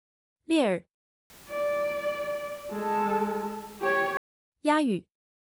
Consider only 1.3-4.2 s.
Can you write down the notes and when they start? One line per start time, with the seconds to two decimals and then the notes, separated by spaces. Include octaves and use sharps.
1.49 D5
2.70 G#3 A4
3.81 G4 C#5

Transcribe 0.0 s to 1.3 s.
猎耳、